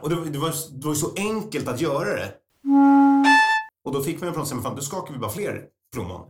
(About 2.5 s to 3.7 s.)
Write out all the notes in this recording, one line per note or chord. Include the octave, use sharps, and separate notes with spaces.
C#4
A5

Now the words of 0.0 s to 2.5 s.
Och det, det, var, det var så enkelt att göra det.